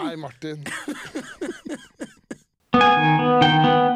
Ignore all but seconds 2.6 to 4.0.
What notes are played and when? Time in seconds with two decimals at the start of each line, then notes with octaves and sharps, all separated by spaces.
2.74 B3
2.81 G#5
2.97 D#3
3.19 B3
3.41 D#3 G5
3.64 B3